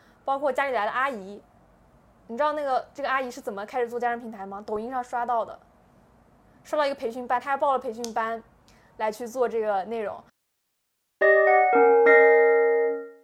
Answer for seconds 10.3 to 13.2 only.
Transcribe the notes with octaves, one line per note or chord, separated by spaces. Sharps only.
G4 D5 D#5 A#6
F#5
C#4 A#4
C#4 A#4 D#5 A#6 C7